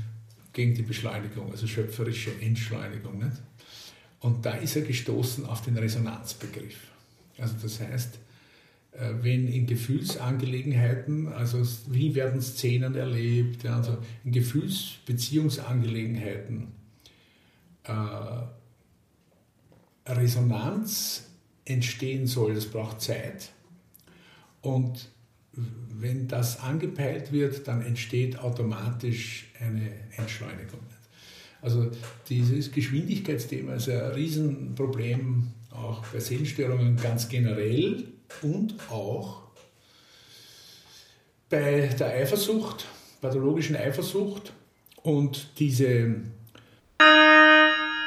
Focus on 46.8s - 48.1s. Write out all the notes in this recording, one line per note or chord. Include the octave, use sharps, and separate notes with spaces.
D#4 D#6 F6 G#6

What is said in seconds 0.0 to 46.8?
Gegen die Beschleunigung, also schöpferische Entschleunigung. Nicht? Und da ist er gestoßen auf den Resonanzbegriff. Also das heißt, äh, wenn in Gefühlsangelegenheiten, also wie werden Szenen erlebt, also in Gefühlsbeziehungsangelegenheiten äh, Resonanz entstehen soll, das braucht Zeit. Und wenn das angepeilt wird, dann entsteht automatisch eine Entschleunigung. Also dieses Geschwindigkeitsthema ist ein Riesenproblem, auch bei Seelenstörungen ganz generell und auch bei der Eifersucht, pathologischen Eifersucht und diese